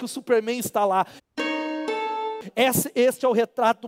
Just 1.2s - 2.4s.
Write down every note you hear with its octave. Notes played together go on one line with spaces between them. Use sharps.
D#4 C#5
A4